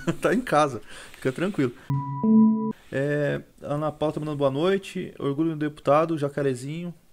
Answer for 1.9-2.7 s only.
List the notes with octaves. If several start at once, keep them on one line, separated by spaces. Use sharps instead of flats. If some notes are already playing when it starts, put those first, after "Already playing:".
Already playing: C#3 B5
A3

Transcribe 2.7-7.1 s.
É, a Ana Paula tá mandando boa noite. Orgulho do deputado, Jacarezinho.